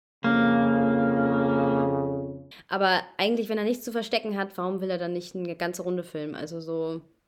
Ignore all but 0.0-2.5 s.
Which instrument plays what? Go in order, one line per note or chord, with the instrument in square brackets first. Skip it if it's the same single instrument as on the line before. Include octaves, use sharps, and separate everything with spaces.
[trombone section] F2 C#3 [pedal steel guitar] A#3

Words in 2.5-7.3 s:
aber eigentlich, wenn er nichts zu verstecken hat, warum will er dann nicht eine ganze Runde filmen? Also so,